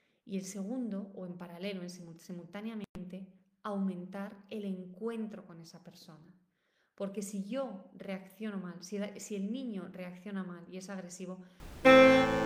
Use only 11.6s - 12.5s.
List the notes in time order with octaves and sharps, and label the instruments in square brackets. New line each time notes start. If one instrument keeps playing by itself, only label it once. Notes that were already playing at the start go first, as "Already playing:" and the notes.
[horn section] A2 E3 C4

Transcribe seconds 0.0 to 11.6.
Y el segundo, o en paralelo, en simultáneamente, aumentar el encuentro con esa persona. Porque si yo reacciono mal, si, el niño reacciona mal y es agresivo,